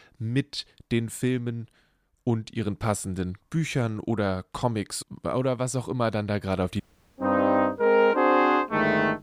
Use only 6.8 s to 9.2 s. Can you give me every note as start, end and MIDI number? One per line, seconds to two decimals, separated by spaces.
7.21 7.71 43
7.21 7.71 55
7.21 7.71 60
7.21 7.71 63
7.80 8.13 56
7.80 8.13 60
7.80 8.13 70
8.14 8.62 60
8.14 8.62 62
8.14 8.62 66
8.14 8.62 68
8.14 8.62 72
8.70 9.12 31
8.70 9.12 51
8.70 9.12 56
8.70 9.12 57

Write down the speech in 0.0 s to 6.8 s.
mit den Filmen und ihren passenden Büchern oder Comics oder was auch immer dann da gerade auf die